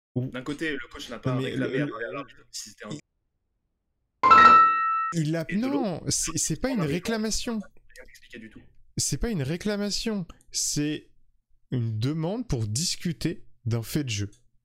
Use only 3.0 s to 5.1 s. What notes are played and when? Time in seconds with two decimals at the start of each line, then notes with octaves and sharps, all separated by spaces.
4.23 C6
4.31 E6
4.38 A#6
4.45 E6